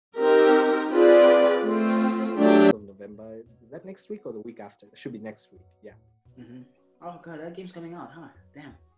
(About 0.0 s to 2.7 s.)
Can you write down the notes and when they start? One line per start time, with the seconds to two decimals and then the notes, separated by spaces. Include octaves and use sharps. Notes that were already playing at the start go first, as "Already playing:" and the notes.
0.15 C4 D#4 G4 A#4
0.89 C4 F4 G#4 B4 D5
1.63 A3 C4 F4
2.36 F#3 A3 D4 G4